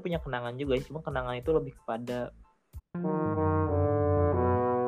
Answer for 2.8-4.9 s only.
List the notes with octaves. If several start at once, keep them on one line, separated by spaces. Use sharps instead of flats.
F3
D#3 F#3
F3
G#2
F#2 D#3
F#2 D3
G#2
F#2
F2
F2 B2
F#2
G#2